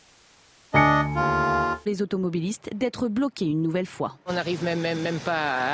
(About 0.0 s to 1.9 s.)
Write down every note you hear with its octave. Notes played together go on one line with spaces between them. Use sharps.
D2 D4 D#5 G#5 C#7
D#2 F4